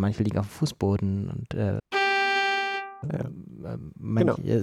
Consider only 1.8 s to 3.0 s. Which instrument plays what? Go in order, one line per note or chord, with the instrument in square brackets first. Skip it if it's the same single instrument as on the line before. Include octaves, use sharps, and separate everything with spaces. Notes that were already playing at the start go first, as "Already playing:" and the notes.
[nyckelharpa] G4